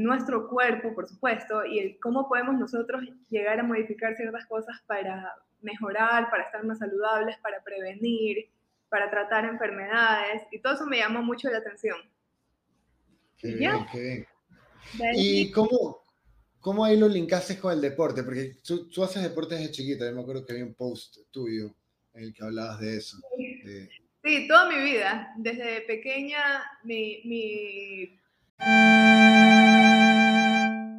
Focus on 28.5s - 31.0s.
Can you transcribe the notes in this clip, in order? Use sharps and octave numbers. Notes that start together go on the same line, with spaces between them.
A3 G5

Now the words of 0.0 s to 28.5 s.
nuestro cuerpo, por supuesto, y el cómo podemos nosotros llegar a modificar ciertas cosas para mejorar, para estar más saludables, para prevenir, para tratar enfermedades, y todo eso me llamó mucho la atención. Qué ¿Y bien, qué bien. ¿Y cómo, cómo ahí lo linkaste con el deporte? Porque tú, tú, haces deporte desde chiquita, yo me acuerdo que había un post tuyo en el que hablabas de eso. Sí, de... sí toda mi vida. Desde pequeña, mi, mi